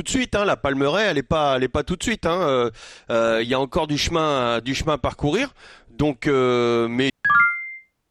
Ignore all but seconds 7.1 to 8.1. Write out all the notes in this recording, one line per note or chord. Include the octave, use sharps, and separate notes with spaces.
G#6
D6
F6
C7